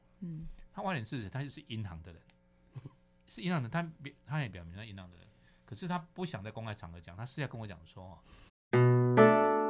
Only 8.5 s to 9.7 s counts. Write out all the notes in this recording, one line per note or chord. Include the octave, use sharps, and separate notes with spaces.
B2
A3 D4 A4